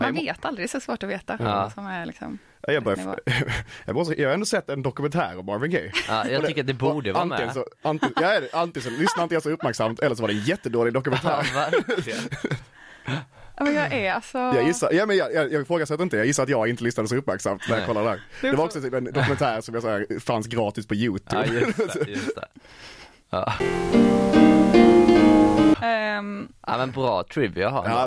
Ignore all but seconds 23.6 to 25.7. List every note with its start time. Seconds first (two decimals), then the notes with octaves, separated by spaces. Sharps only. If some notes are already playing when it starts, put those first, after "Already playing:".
Already playing: F2 C3 F3 G4
23.92 C3 G3 A#3 D4
24.33 C3 G3 A#3 D4 D#4
24.74 G#2 D#3 A#3 F4
25.08 F4
25.15 G#2 D#3 A#3 D#4
25.57 D3 G#3 D4 D#4